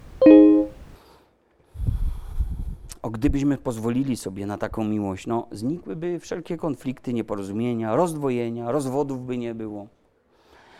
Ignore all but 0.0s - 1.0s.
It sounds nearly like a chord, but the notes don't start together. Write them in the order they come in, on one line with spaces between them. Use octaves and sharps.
C5 D#4 G#4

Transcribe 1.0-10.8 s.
O, gdybyśmy pozwolili sobie na taką miłość, no, znikłyby wszelkie konflikty, nieporozumienia, rozdwojenia, rozwodów by nie było.